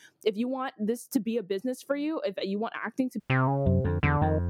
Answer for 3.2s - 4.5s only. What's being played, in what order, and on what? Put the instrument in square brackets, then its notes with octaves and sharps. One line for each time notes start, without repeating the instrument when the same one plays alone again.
[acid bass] C3
C#3
[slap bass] F#2 [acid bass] C3
[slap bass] F2 [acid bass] D3
[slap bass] E2 [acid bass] D3
[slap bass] F2 [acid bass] D#3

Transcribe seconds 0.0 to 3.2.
if you want this to be a business for you, if you want acting to